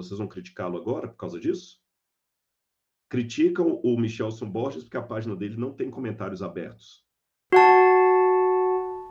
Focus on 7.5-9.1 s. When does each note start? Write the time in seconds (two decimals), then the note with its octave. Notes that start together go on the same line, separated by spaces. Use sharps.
7.52 F#4 F#5 A5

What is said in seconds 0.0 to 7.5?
Vocês vão criticá-lo agora por causa disso? Criticam o Michelson Borges porque a página dele não tem comentários abertos.